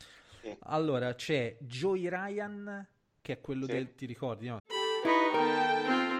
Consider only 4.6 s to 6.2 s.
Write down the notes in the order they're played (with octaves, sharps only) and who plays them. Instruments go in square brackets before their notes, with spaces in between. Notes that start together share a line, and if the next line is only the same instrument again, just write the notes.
[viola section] G4 A4 [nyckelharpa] B5
[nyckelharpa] D#4 [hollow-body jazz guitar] E4 [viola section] B4 [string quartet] D#5 B5 C#6
[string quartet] D#3 B3 [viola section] A4 G5 A5 [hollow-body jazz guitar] A#4
[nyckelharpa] C4 F4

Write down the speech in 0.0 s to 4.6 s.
Sì. Allora, c'è Joey Ryan, che è quello Sì. del, ti ricordi, no?